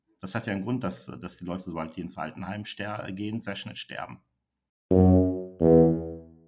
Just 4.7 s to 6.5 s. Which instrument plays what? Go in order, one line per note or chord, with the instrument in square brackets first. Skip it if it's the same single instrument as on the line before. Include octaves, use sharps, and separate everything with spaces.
[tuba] F#2
E2